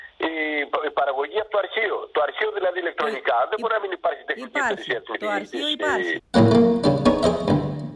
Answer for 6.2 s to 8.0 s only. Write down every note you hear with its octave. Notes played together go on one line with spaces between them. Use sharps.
C2 A2 F#3 A#3 F#5
A3 A#3
C#3 G3 D4
B3 D#4 G#4 C#5
G#4 C5 D#5 E5
D2 G2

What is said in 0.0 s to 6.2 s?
η, η παραγωγή από το αρχείο. Το αρχείο δηλαδή ηλεκτρονικά. Ε, δεν μπορεί να μην υπάρχει τεχνική υπάρχει. υπηρεσία της Το αρχείο υπάρχει.